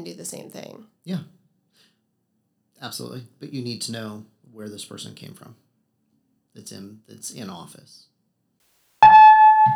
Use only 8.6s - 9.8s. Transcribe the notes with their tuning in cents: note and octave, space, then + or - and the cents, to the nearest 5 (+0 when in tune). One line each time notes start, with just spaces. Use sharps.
A5 -30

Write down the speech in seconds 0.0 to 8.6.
do the same thing yeah absolutely but you need to know where this person came from that's in that's in office